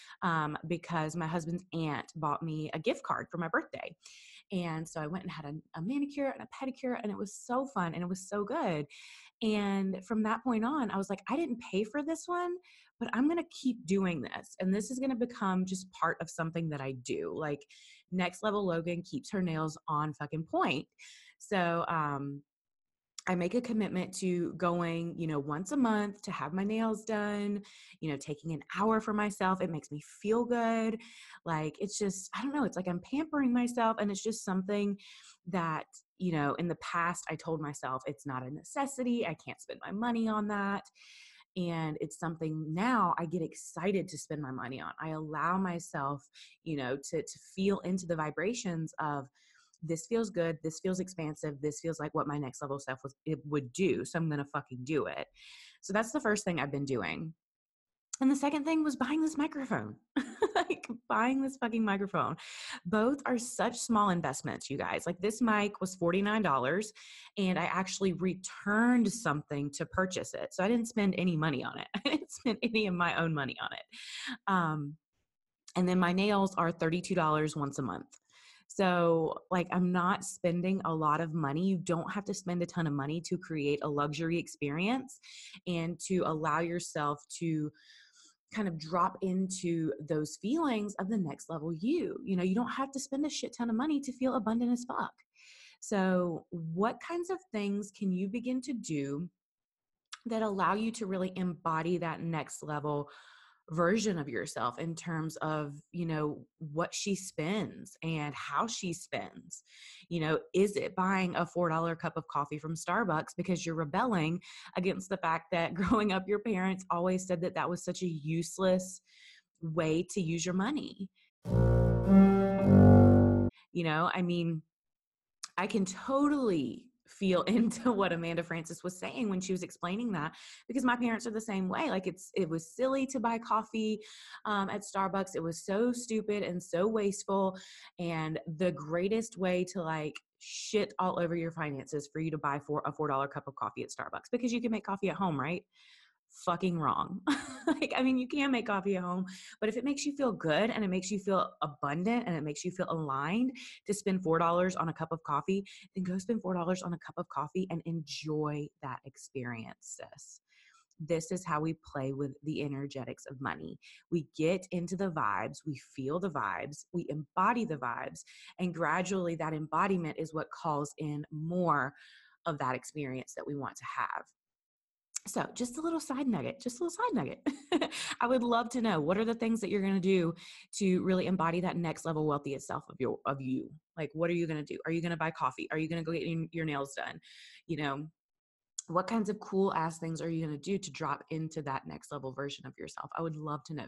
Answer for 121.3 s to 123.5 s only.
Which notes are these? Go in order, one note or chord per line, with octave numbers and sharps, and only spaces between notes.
A#1
G3
G1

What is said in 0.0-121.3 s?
um, because my husband's aunt bought me a gift card for my birthday. And so I went and had a, a, manicure and a pedicure, and it was so fun and it was so good. And from that point on, I was like, I didn't pay for this one, but I'm going to keep doing this. And this is going to become just part of something that I do. Like, next level Logan keeps her nails on fucking point. So, um, I make a commitment to going, you know, once a month to have my nails done, you know, taking an hour for myself. It makes me feel good. Like it's just, I don't know, it's like I'm pampering myself and it's just something that, you know, in the past I told myself it's not a necessity. I can't spend my money on that. And it's something now I get excited to spend my money on. I allow myself, you know, to to feel into the vibrations of this feels good this feels expansive this feels like what my next level self was it would do so i'm gonna fucking do it. So that's the first thing i've been doing. And the second thing was buying this microphone. Like buying this fucking microphone. Both are such small investments you guys. Like this mic was $49 and i actually returned something to purchase it. So i didn't spend any money on it. I didn't spend any of my own money on it. Um, and then my nails are $32 once a month so, like, I'm not spending a lot of money. You don't have to spend a ton of money to create a luxury experience and to allow yourself to kind of drop into those feelings of the next level you. You know, you don't have to spend a shit ton of money to feel abundant as fuck. So, what kinds of things can you begin to do that allow you to really embody that next level version of yourself in terms of you know what she spends and how she spends. You know is it buying a four dollar cup of coffee from starbucks because you're rebelling against the fact that growing up your parents always said that that was such a useless way to use your money?